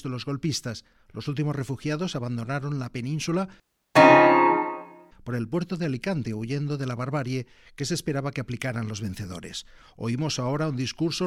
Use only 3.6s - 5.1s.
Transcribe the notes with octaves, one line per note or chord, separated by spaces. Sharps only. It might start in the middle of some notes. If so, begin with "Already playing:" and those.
C#3 F3 C4 D#4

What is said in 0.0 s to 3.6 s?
de los golpistas. Los últimos refugiados abandonaron la península